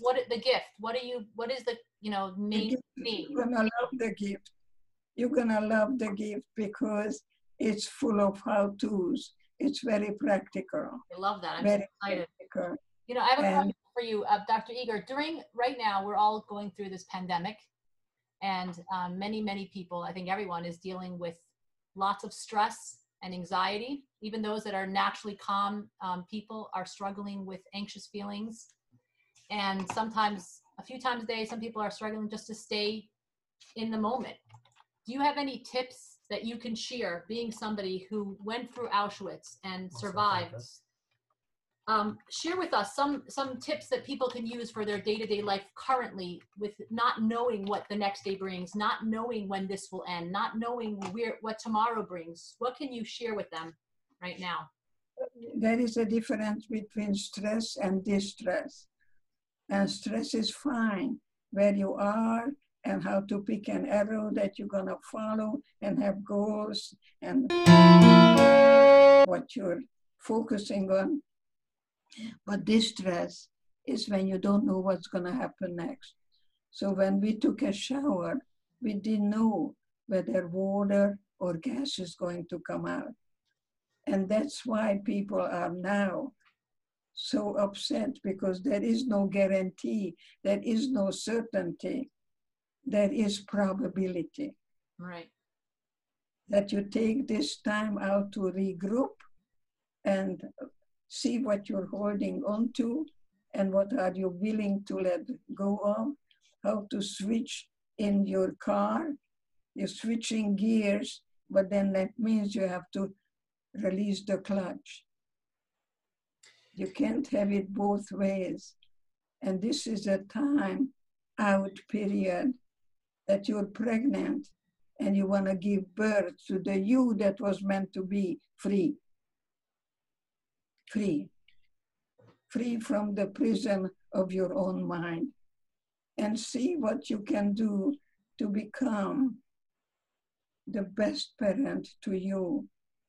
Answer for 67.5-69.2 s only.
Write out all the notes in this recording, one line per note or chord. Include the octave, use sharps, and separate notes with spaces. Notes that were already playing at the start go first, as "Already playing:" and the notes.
Already playing: F4
F3 E4
A#3 E4
A#3 C#4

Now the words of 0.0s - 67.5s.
What the gift? What are you what is the you know main theme? You're gonna love the gift you're gonna love the gift because it's full of how-tos. It's very practical. I love that. I'm very excited. Practical. You know, I have a and, question for you, uh, Dr. Eger. During right now, we're all going through this pandemic, And um, many, many people, I think everyone is dealing with lots of stress and anxiety. Even those that are naturally calm um, people are struggling with anxious feelings. And sometimes, a few times a day, some people are struggling just to stay in the moment. Do you have any tips that you can share being somebody who went through Auschwitz and survived? Um, share with us some some tips that people can use for their day-to-day life currently with not knowing what the next day brings not knowing when this will end not knowing where what tomorrow brings. What can you share with them right now? There is a difference between stress and distress. And stress is fine where you are and how to pick an arrow that you're going to follow and have goals and